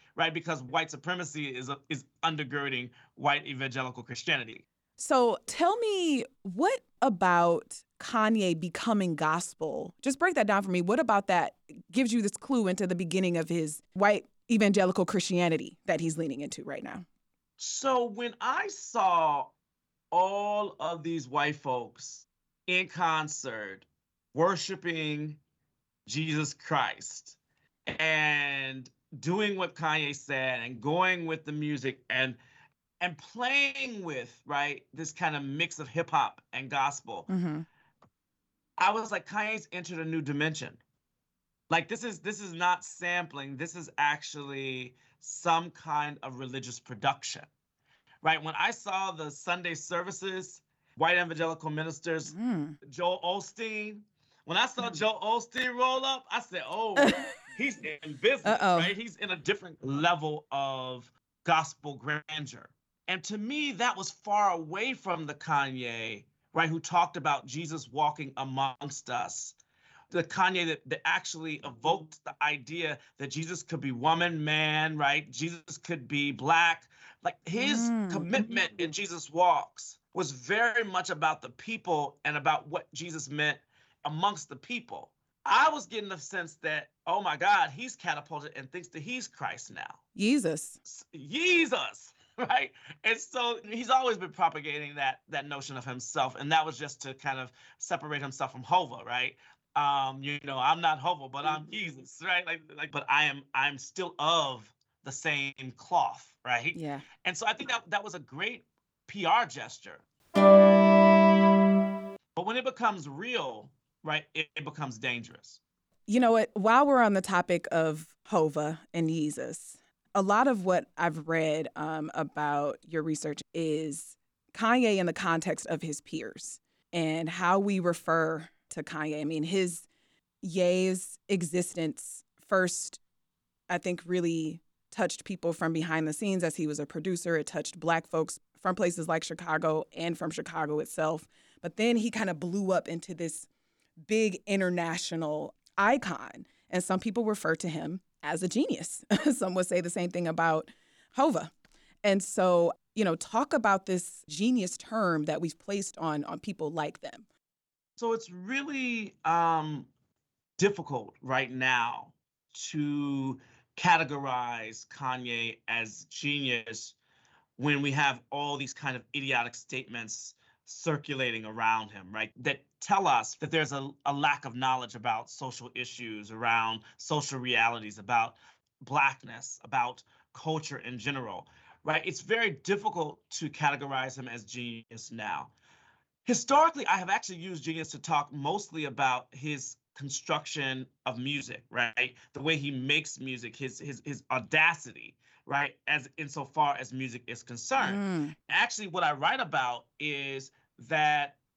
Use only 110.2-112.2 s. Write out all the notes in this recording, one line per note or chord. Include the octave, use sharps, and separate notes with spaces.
G3 D4 E4 B4 D5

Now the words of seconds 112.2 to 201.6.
But when it becomes real, right, it, it becomes dangerous. You know what? While we're on the topic of Hova and Jesus, a lot of what I've read um, about your research is Kanye in the context of his peers and how we refer to Kanye. I mean, his Ye's existence first, I think, really touched people from behind the scenes as he was a producer. It touched Black folks from places like Chicago and from Chicago itself. But then he kind of blew up into this big international icon. And some people refer to him as a genius. some would say the same thing about Hova. And so, you know, talk about this genius term that we've placed on on people like them. So it's really um, difficult right now to categorize Kanye as genius when we have all these kind of idiotic statements circulating around him, right? That tell us that there's a, a lack of knowledge about social issues, around social realities, about blackness, about culture in general, right? It's very difficult to categorize him as genius now. Historically, I have actually used genius to talk mostly about his construction of music, right? The way he makes music, his his his audacity, right? As insofar as music is concerned. Mm. Actually, what I write about is that